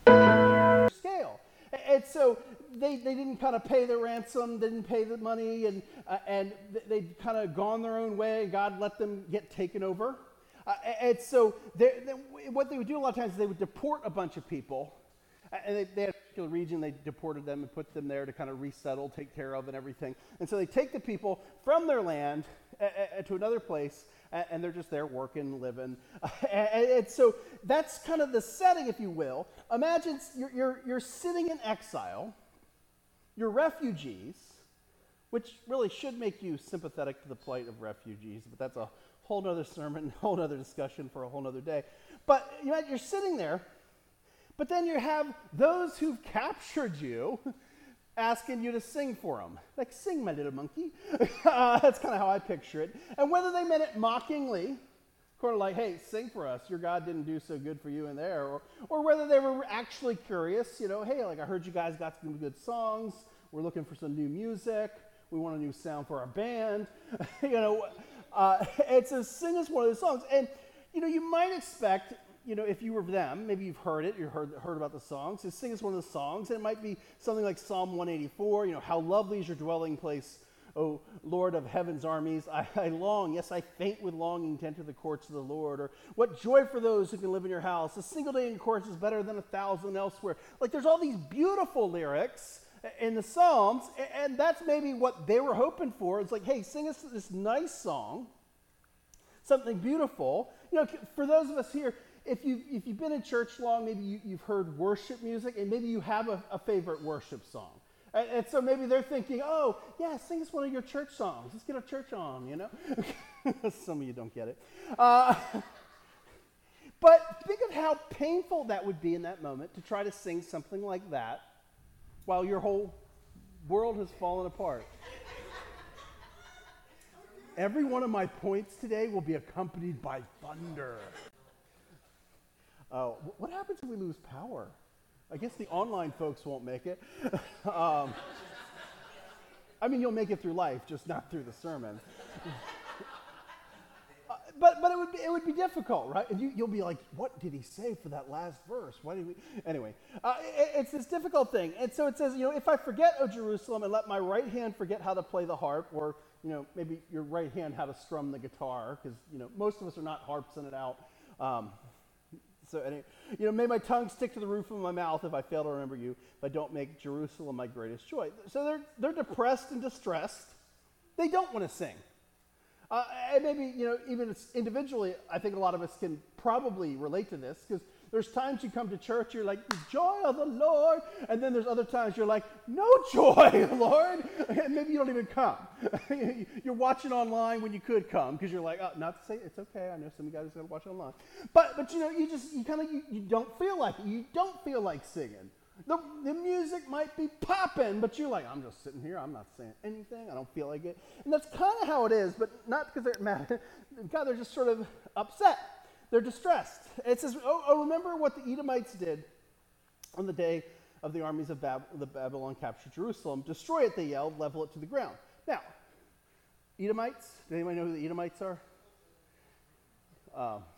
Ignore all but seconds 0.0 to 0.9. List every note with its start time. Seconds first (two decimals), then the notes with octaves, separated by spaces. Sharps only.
0.07 A2 B4
0.27 A3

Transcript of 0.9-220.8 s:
scale. And so they, they didn't kind of pay the ransom, didn't pay the money, and, uh, and they'd kind of gone their own way. God let them get taken over. Uh, and so they, they, what they would do a lot of times is they would deport a bunch of people and they, they, had a particular region, they deported them and put them there to kind of resettle, take care of, and everything. And so they take the people from their land to another place, and they're just there working, living. and, and, so that's kind of the setting, if you will. Imagine you're, you're, you're sitting in exile, you're refugees, which really should make you sympathetic to the plight of refugees, but that's a whole other sermon, a whole other discussion for a whole other day. But you know, you're sitting there but then you have those who've captured you asking you to sing for them. Like, sing, my little monkey. uh, that's kind of how I picture it. And whether they meant it mockingly, kind of like, hey, sing for us. Your God didn't do so good for you in there. Or, or whether they were actually curious, you know, hey, like, I heard you guys got some good songs. We're looking for some new music. We want a new sound for our band. you know, uh, it's a sing us one of those songs. And, you know, you might expect you know, if you were them, maybe you've heard it, you heard, heard about the songs. So sing us one of the songs. And it might be something like Psalm 184, you know, how lovely is your dwelling place, O Lord of heaven's armies. I, I long, yes, I faint with longing to enter the courts of the Lord. Or what joy for those who can live in your house. A single day in courts is better than a thousand elsewhere. Like there's all these beautiful lyrics in the Psalms, and that's maybe what they were hoping for. It's like, hey, sing us this nice song, something beautiful. You know, for those of us here, if, you, if you've been in church long, maybe you, have heard worship music, and maybe you have a, a favorite worship song. And, and, so maybe they're thinking, oh, yeah, sing us one of your church songs. Let's get a church on, you know? Some of you don't get it. Uh, but think of how painful that would be in that moment to try to sing something like that while your whole world has fallen apart. Every one of my points today will be accompanied by thunder. Uh, what happens if we lose power? I guess the online folks won't make it. um, I mean, you'll make it through life, just not through the sermon. uh, but but it would be, it would be difficult, right? And you, you'll be like, what did he say for that last verse? Why did we? Anyway, uh, it, it's this difficult thing. And so it says, you know, if I forget, O Jerusalem, and let my right hand forget how to play the harp, or you know, maybe your right hand how to strum the guitar, because you know, most of us are not harpsing it out. Um, so, anyway, you know, may my tongue stick to the roof of my mouth if I fail to remember you, if I don't make Jerusalem my greatest joy. So they're, they're depressed and distressed. They don't want to sing. Uh, and maybe, you know, even individually, I think a lot of us can probably relate to this because there's times you come to church, you're like, the joy of the Lord. And then there's other times you're like, no joy, Lord. And maybe you don't even come. you're watching online when you could come because you're like, oh, not to say it's okay. I know some of you guys are going to watch online. But, but you know, you just, you kind of, you, you don't feel like it. You don't feel like singing. The, the music might be popping, but you're like, I'm just sitting here. I'm not saying anything. I don't feel like it. And that's kind of how it is, but not because they're mad. God, they're just sort of upset. They're distressed. It says, oh, oh, remember what the Edomites did on the day of the armies of Bab- the Babylon captured Jerusalem. Destroy it, they yelled, level it to the ground. Now, Edomites, does anybody know who the Edomites are? Uh,